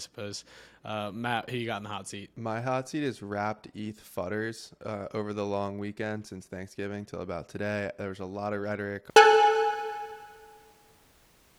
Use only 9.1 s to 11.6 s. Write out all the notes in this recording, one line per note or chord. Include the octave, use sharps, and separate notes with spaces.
A4 G#5 F#6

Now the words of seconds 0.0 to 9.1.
suppose. Uh, Matt, who you got in the hot seat? My hot seat is wrapped ETH fudders uh, over the long weekend since Thanksgiving till about today. There was a lot of rhetoric